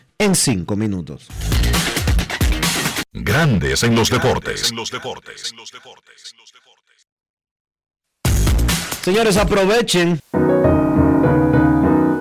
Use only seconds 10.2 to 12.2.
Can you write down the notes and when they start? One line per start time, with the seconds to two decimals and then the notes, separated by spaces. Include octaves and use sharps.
10.34 F#2 D#3 F#3 B3 D#4
10.49 C#5
10.64 F#1 F#2 D#3 D#5
10.93 F#1 F#2 D#3
11.23 D#2 C#3 B3 D#4 B4
11.53 D#2 C#3 B3 D#4 B4
11.83 F#2 D#3 B3 D#4